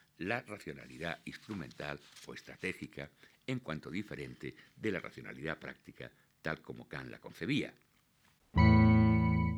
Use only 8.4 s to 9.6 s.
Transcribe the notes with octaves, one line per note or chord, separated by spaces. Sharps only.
E2 A2 B5 C#7